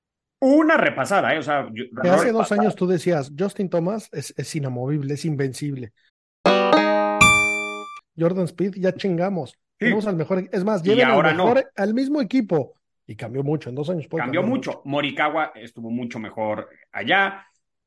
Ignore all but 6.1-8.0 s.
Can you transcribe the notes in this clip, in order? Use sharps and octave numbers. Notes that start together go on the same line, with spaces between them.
G3 B3 F#4
G#3 D#4
D6